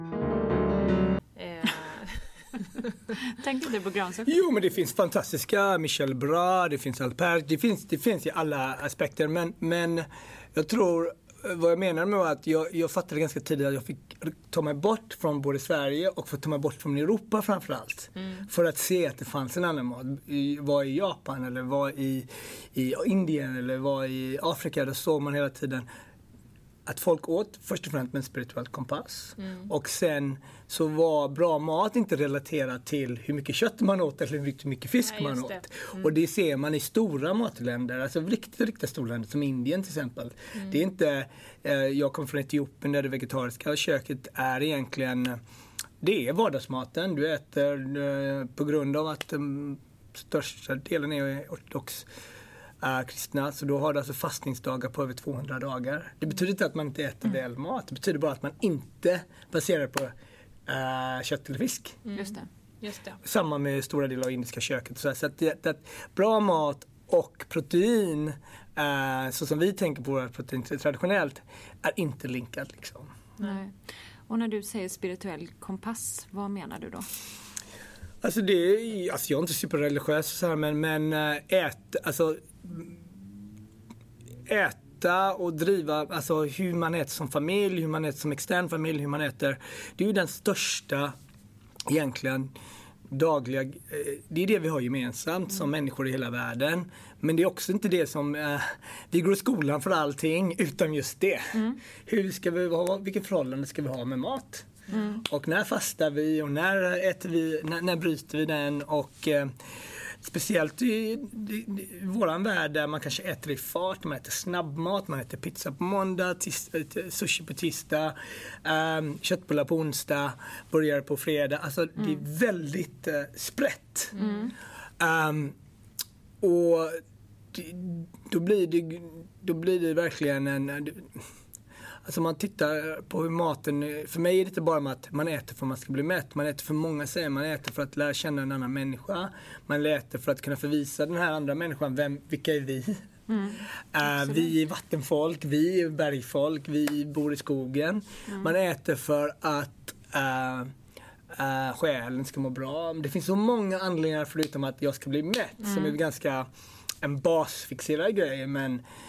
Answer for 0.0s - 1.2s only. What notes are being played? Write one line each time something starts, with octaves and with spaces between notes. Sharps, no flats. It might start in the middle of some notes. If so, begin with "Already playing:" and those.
Already playing: E3
G#3 A#3
D2
G3 A3
D2 F#3 G#3
G3
C3
F#3